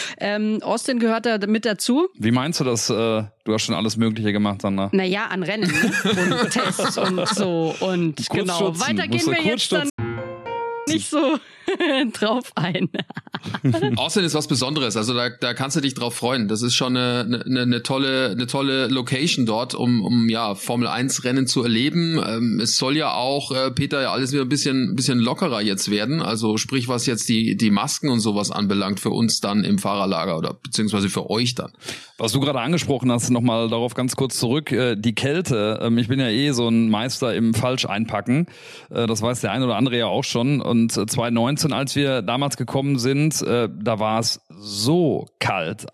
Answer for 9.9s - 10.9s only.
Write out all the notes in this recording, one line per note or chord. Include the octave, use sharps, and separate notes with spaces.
A#2
C5
A#4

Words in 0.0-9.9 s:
Ähm, Austin gehört da mit dazu. Wie meinst du das? Äh, du hast schon alles Mögliche gemacht, Sandra. Naja, an Rennen ne? und Tests und so und genau. Weiter gehen wir jetzt dann